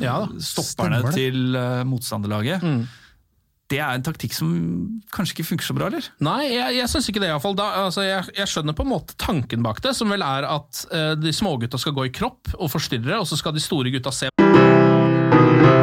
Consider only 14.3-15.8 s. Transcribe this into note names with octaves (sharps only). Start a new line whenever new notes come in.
E3 G3
C3 E3
B2 D#3
D#3
C3 E3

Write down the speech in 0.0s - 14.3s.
Ja stopperne det. til eh, motstanderlaget. Mm. Det er en taktikk som kanskje ikke funker så bra, eller? Nei, jeg, jeg syns ikke det. i hvert fall. Altså, jeg, jeg skjønner på en måte tanken bak det, som vel er at uh, de smågutta skal gå i kropp og forstyrre, og så skal de store gutta se